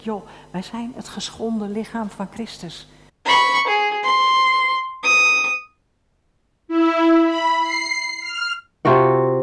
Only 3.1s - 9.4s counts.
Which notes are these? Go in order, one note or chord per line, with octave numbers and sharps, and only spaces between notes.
B5 C#6
G#4
C6
D#6
E4
B5
C7
F6
C3 F4 F#4 F#5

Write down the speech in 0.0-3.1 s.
Joh, wij zijn het geschonden lichaam van Christus.